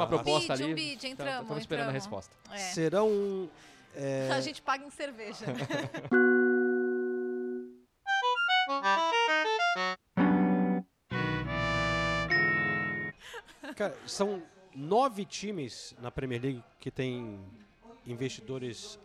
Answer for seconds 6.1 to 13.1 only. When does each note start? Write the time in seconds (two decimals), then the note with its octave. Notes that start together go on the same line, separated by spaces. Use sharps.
6.12 B3 F#4 F#6
8.08 G5
8.22 B4
8.35 F6
8.49 F#5
8.68 C#4
8.82 G3
8.96 E4
9.11 A#4
9.28 D#4
9.44 A4
9.58 F5
9.75 F#3
10.17 F#3 G3 B3 C#4 D4
11.12 B1 D3 D#3 F#4 B4
11.48 A#2 E3 B3 D5
12.30 E2 G#2 D3 F4 E6 A#6 C#7